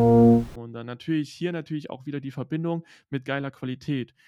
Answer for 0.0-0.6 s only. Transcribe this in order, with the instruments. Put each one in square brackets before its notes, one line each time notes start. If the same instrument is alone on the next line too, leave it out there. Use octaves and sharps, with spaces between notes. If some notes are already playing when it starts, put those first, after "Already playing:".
Already playing: [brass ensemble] A#2 A#3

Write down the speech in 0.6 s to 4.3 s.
Und dann natürlich hier natürlich auch wieder die Verbindung mit geiler Qualität.